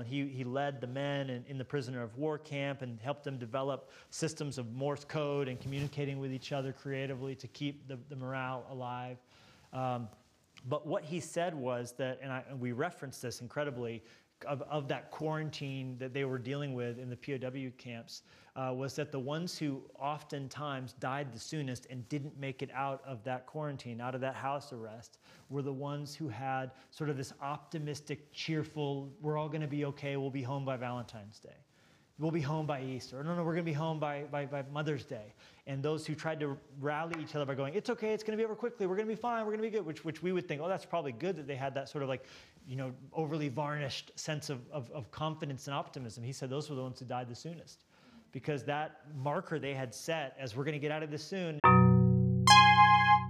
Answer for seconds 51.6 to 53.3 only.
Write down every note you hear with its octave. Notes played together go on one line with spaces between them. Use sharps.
F#2 B2 F#3
G#5 C6